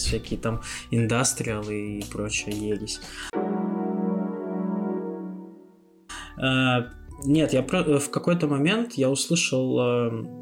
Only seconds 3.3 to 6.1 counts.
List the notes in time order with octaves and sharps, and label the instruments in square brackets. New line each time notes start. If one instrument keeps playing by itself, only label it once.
[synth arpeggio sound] F#3 G#3 D4 E4 F#4 A#4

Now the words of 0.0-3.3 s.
Всякие там индастриалы и прочая ересь.